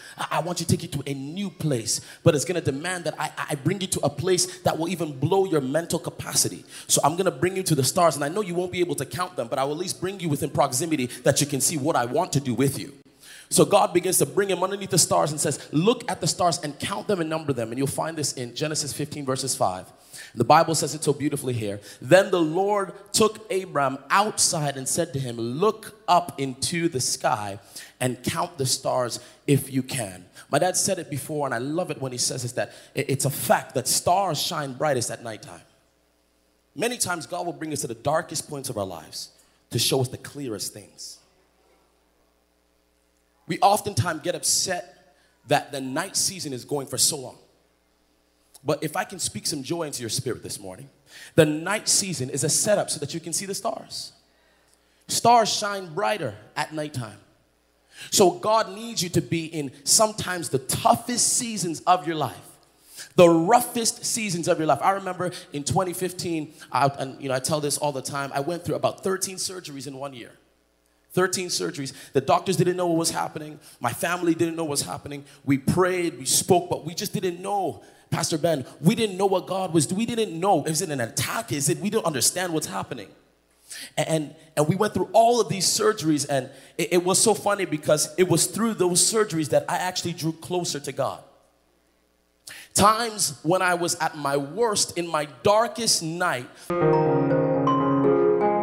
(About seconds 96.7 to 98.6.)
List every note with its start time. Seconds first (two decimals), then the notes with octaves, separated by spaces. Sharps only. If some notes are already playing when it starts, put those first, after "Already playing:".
Already playing: F3
96.81 D#3
96.93 A#5
97.06 C#3
97.30 D#3 C5
97.55 C#3
97.67 C6
97.80 C#3
98.04 F3 G#4
98.41 G#3 G#5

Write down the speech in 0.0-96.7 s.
I, I want to take you to a new place, but it's going to demand that I, I bring you to a place that will even blow your mental capacity. So I'm going to bring you to the stars. And I know you won't be able to count them, but I will at least bring you within proximity that you can see what I want to do with you. So God begins to bring him underneath the stars and says, Look at the stars and count them and number them. And you'll find this in Genesis 15, verses 5. The Bible says it so beautifully here. Then the Lord took Abram outside and said to him, Look up into the sky and count the stars if you can. My dad said it before, and I love it when he says this that it's a fact that stars shine brightest at nighttime. Many times, God will bring us to the darkest points of our lives to show us the clearest things. We oftentimes get upset that the night season is going for so long. But if I can speak some joy into your spirit this morning, the night season is a setup so that you can see the stars. Stars shine brighter at nighttime. So God needs you to be in sometimes the toughest seasons of your life. The roughest seasons of your life. I remember in 2015, I, and you know I tell this all the time. I went through about 13 surgeries in one year. 13 surgeries. The doctors didn't know what was happening. My family didn't know what was happening. We prayed, we spoke, but we just didn't know. Pastor Ben, we didn't know what God was. We didn't know. Is it an attack? Is it we don't understand what's happening? And, and we went through all of these surgeries, and it, it was so funny because it was through those surgeries that I actually drew closer to God. Times when I was at my worst, in my darkest night,